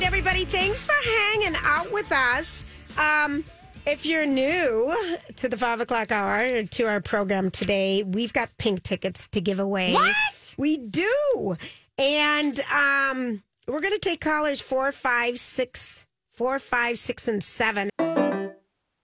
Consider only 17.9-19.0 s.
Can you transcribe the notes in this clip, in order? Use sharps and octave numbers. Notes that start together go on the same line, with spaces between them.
E3 E4
G3 B3 D4
G3